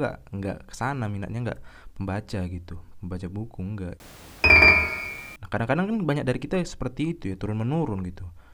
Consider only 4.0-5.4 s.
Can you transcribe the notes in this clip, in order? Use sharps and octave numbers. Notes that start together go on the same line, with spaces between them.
D#7
D7
C#7
D7
C#7